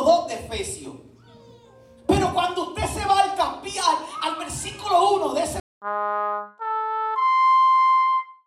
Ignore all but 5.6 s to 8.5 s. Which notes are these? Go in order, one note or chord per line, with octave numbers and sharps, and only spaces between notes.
G#3
A4
C6